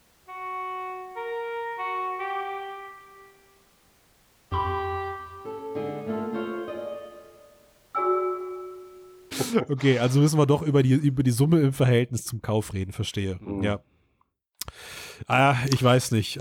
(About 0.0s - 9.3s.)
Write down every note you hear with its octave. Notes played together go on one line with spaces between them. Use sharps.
F#4
A#4
F#4
G4
F2 G4 B5 C6
C#4 A4
D3 G#3 D#4 G#4
A3 A#3 D4 F4 A4
F4 A4 C5 C#5 F5
G#4 D5 D#5
F#4 G#4 D5 G#5 E6